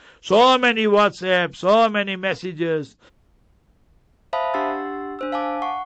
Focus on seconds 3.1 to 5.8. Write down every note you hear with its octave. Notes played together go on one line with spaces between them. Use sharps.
C5 E5 F5 A5 B5 D#6
D4 G4 F#5 C6 E6 A6
D4 C5 E6
F5 G#5 A5 D6
F#5 C#6